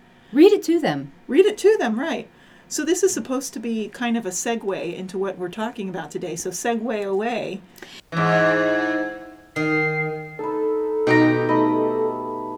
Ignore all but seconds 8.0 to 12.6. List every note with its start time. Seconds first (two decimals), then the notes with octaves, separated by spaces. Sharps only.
8.12 G#2 E3
9.56 D#3 C7
10.39 D#4 A4 B4
11.07 B2 D#3 D#4 G4 D#5 G5 A#5
11.49 A3 D#5 B5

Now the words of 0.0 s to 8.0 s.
Read it to them. Read it to them, right. So this is supposed to be kind of a segue into what we're talking about today. So segue away.